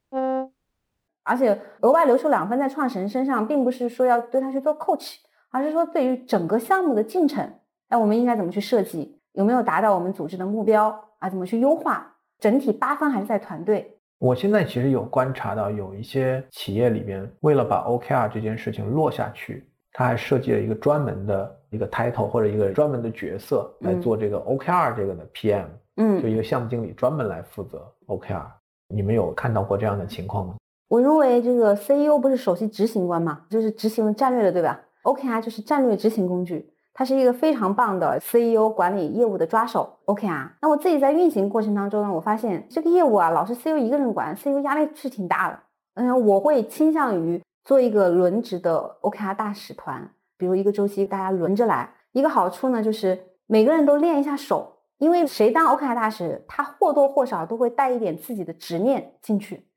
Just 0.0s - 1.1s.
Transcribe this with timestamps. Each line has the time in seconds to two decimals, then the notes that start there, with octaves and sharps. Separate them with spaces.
0.13 C4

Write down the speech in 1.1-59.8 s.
而且额外留出两分在创始人身上，并不是说要对他去做 coach，而是说对于整个项目的进程，哎，我们应该怎么去设计，有没有达到我们组织的目标啊？怎么去优化？整体八方还是在团队。我现在其实有观察到，有一些企业里边，为了把 OKR 这件事情落下去，他还设计了一个专门的。一个 title 或者一个专门的角色来做这个 OKR 这个的 PM，嗯，就一个项目经理专门来负责 OKR。你们有看到过这样的情况吗？我认为这个 CEO 不是首席执行官嘛，就是执行战略的，对吧？OKR 就是战略执行工具，它是一个非常棒的 CEO 管理业务的抓手。OKR，那我自己在运行过程当中呢，我发现这个业务啊，老是 CEO 一个人管，CEO 压力是挺大的。嗯，我会倾向于做一个轮值的 OKR 大使团。比如一个周期，大家轮着来。一个好处呢，就是每个人都练一下手，因为谁当 OKR 大使，他或多或少都会带一点自己的执念进去。